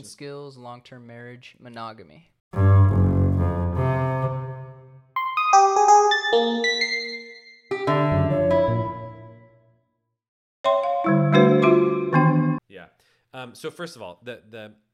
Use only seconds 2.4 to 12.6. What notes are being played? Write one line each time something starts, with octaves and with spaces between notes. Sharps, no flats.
G2
F#1
F2
C3
C6
D#6
G4
G#4
G#4
A6
A#3
B6
C7
G4
D3 E5
F#2 C#3
F3 C#5
E4
A#2
C#5 E5 G5 C6
F5
D3 G3 E4
G3 A3 D4 F#4 B4 C5
F4 F#4 E5 C6 D6
D#3 E3 B3 D4 G5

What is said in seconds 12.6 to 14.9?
Yeah. Um, so first of all, the the